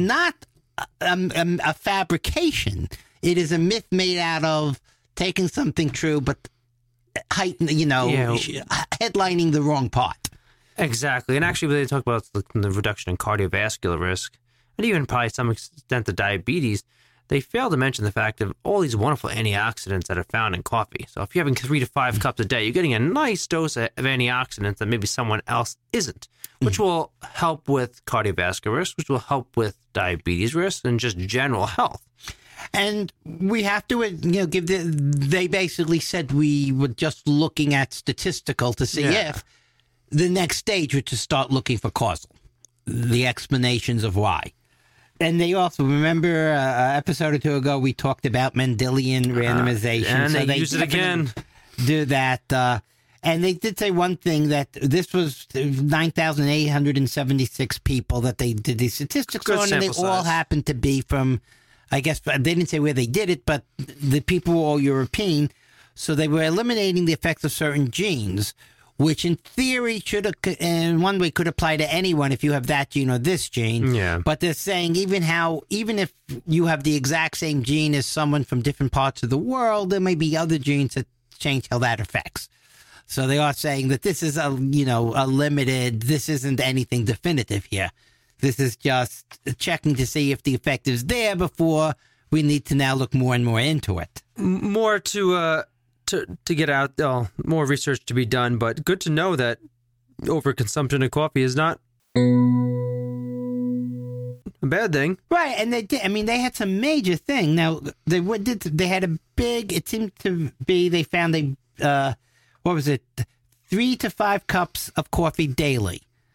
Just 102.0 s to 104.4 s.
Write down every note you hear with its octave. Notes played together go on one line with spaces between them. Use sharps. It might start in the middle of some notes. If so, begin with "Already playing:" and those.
B2 B3 B4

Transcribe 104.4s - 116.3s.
a bad thing Right, and they did. I mean, they had some major thing. Now they what did they had a big. It seemed to be they found a uh, what was it, three to five cups of coffee daily.